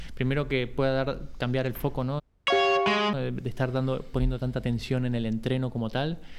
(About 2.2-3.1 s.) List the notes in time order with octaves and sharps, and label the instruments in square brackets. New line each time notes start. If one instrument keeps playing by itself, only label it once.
[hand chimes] G4 F5 C#6 [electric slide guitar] C#5
[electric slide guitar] G#3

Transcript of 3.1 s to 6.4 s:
de, estar dando, poniendo tanta atención en el entreno como tal